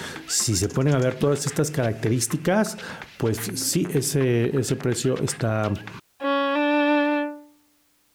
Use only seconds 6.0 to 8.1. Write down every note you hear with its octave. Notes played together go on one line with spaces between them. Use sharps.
C#4
D4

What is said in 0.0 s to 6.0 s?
si se ponen a ver todas estas características, pues sí, ese, ese precio está